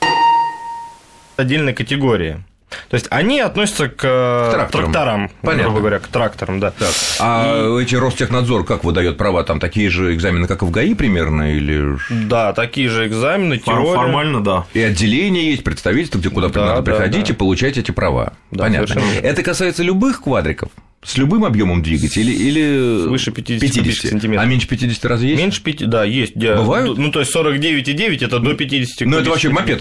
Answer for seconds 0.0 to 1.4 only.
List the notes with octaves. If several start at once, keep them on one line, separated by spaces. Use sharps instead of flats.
A#5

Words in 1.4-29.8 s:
отдельной категории. То есть они относятся к, к тракторам, тракторам Понятно. грубо говоря, к тракторам, да. Так. А и... эти Ростехнадзор как выдает права? Там такие же экзамены, как и в ГАИ примерно? Или... Да, такие же экзамены, теория. Формально, да. И отделение есть, представительство, где куда да, надо да, приходить да. и получать эти права. Да, Понятно. Это касается любых квадриков? С любым объемом двигателя или свыше 50, 50 сантиметров. А меньше 50 раз есть? Меньше 50, да, есть. Бывают? Ну, то есть 49,9 это до 50 Ну, это вообще мопед